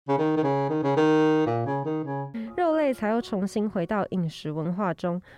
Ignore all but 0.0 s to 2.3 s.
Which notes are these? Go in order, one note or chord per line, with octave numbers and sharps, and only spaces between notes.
C#3
D#3
D#3
C#3
D#3
C#3
D#3
A#2
C#3
D#3
C#3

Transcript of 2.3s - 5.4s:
肉类才又重新回到饮食文化中，